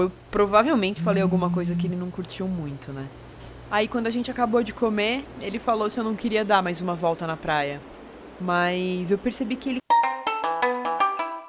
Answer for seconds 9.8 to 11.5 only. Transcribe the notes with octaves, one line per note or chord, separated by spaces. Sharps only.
A#5
C4
A4
E3
B3
E3
G4
E4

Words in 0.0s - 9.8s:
eu provavelmente falei alguma coisa que ele não curtiu muito, né? Aí quando a gente acabou de comer, ele falou se eu não queria dar mais uma volta na praia. Mas eu percebi que ele